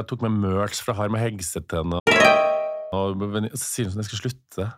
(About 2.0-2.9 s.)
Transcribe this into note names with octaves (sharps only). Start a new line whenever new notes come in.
A#4 C#5 D#5 E5 G5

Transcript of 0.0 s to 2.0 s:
Tok med merch fra Harm og Hegse til henne.